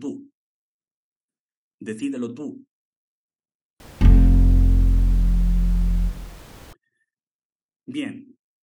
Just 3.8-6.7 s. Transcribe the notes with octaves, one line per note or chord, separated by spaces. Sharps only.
F1 F2